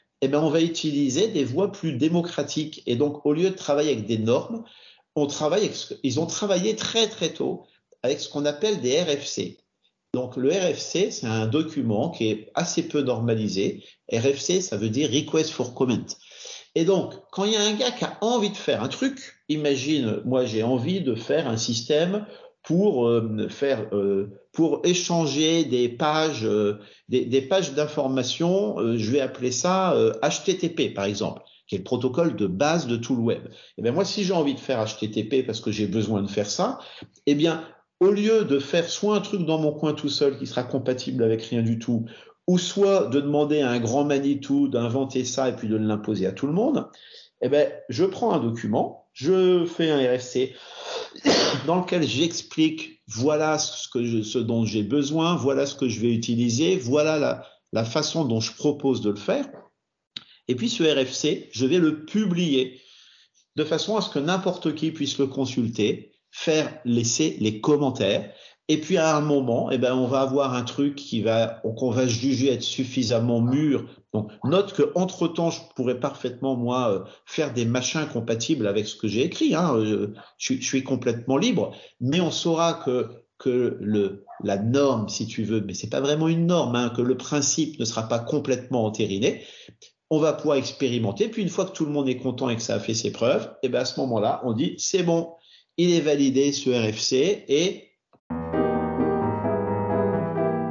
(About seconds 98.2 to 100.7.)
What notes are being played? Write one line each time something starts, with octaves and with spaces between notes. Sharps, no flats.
E2
B2 A#3 D#4 G4
E2
B2 A#3 D#4 G4
G#2
G3 B3 E4 G#4
G#2
G3 B3 E4 G#4
E3
A#3 E4 G4